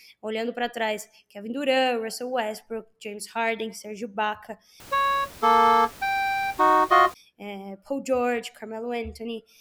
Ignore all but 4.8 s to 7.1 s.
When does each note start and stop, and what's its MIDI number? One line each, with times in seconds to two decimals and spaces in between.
4.92 5.24 73
5.42 5.84 58
5.42 5.84 69
6.02 6.50 79
6.59 6.84 63
6.59 6.84 66
6.91 7.05 65
6.91 7.05 66
6.91 7.05 75